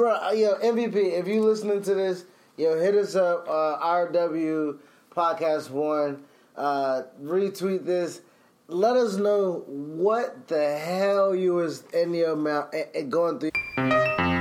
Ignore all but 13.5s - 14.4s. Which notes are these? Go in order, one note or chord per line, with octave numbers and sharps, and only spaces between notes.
D7
C3
D#5
E7
F2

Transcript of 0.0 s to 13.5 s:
bro, yo, MVP, if you listening to this, yo, hit us up, uh, RW Podcast One, uh, retweet this. Let us know what the hell you was in your mouth, eh, eh, going through